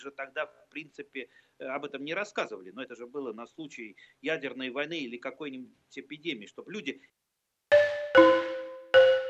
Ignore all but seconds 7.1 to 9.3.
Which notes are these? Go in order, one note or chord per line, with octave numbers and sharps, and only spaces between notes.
D5
E4 C5
C5